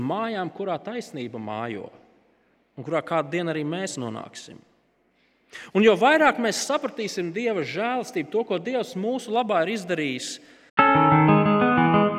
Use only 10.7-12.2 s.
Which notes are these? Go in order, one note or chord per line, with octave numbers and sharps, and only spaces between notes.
C#4 A4
D#3
D#3
G#3
G#3
B3
E3
G#3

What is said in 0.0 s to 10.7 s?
mājām, kurā taisnība mājo un kurā kādu dienu arī mēs nonāksim. Un jo vairāk mēs sapratīsim Dieva žēlastību, to, ko Dievs mūsu labā ir izdarījis,